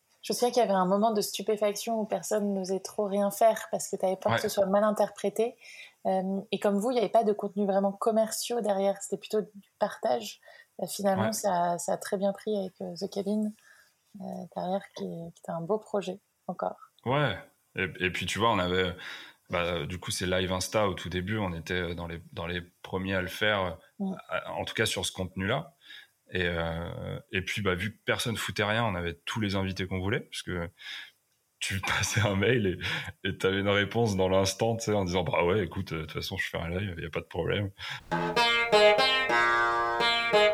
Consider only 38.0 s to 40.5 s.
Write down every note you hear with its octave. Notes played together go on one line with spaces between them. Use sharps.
E2
A#3
G#3
C4
A#2
A#3
G#3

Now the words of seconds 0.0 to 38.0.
je sais qu'il y avait un moment de stupéfaction où personne n'osait trop rien faire parce que tu avais peur que ce soit mal interprété. Euh, et comme vous, il n'y avait pas de contenu vraiment commerciaux derrière, c'était plutôt du partage. Euh, finalement, ça, ça, a très bien pris avec euh, The Cabin derrière, qui, qui était un beau projet encore. Ouais. Et, et, puis tu vois, on avait bah, du coup, c'est Live Insta au tout début. On était dans les dans les premiers à le faire, en tout cas sur ce contenu-là. Et euh, et puis bah vu que personne foutait rien, on avait tous les invités qu'on voulait, parce que tu passais un mail et tu avais une réponse dans l'instant, tu sais, en disant bah ouais, écoute, de toute façon, je fais un live, il y a pas de problème.